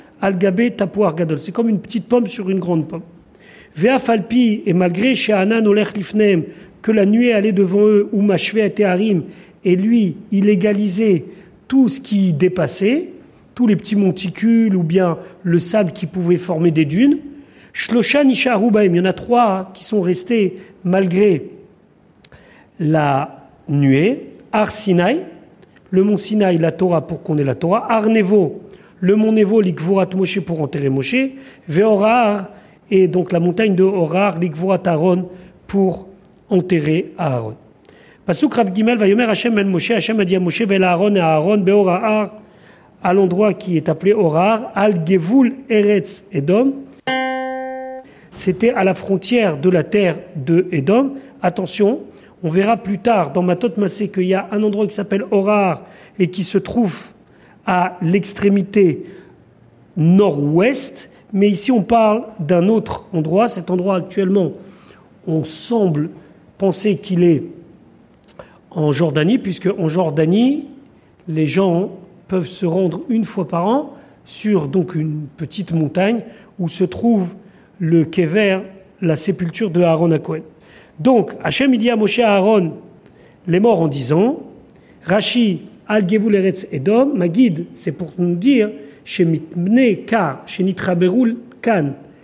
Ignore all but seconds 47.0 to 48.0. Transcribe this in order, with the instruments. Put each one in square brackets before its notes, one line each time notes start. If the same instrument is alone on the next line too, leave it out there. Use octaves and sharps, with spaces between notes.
[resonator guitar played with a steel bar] C4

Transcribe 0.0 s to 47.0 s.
al Gabé Tapouar Gadol. C'est comme une petite pomme sur une grande pomme. Vea Falpi, et malgré chez Anan Olech Lifnem, que la nuée allait devant eux, ou Machvé Harim, et lui, il égalisait tout ce qui dépassait, tous les petits monticules ou bien le sable qui pouvait former des dunes. Shloshan il y en a trois qui sont restés malgré la nuée. Ar Sinai, le mont Sinai, la Torah pour qu'on ait la Torah. Ar Nevo, le mont Nevo, l'Ikvurat Moshe pour enterrer Moshe. Veorar, et donc la montagne de Horar, l'Ikvurat Aaron pour enterrer Aaron. Rav Gimel va yomer Hashem ben Moshe, Hashem a dit à Moshe, et Aaron, à l'endroit qui est appelé Horar, Al Gevul Eretz Edom,